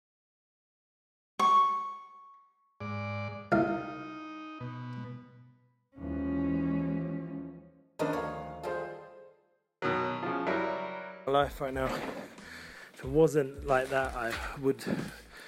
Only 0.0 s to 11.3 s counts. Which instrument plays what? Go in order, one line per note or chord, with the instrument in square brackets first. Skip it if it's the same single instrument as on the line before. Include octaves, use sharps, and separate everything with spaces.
[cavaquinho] C#6
[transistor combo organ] G#2 D5
[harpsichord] C2 F5 [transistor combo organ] D#4
[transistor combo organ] B2
[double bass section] D#2 E3 F3 [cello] G#3 C#4
[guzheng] D#3 F3 D#4 [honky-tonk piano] D4 A#4 B4
[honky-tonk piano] D2 F5 [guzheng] C#5
[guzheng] G3 A4 [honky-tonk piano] F4 G#4 C5
[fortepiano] B2 D#3 F#3
C#3 F3
F#3 G3 E4 A#4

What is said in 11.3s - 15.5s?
life right now. If it wasn't like that, I would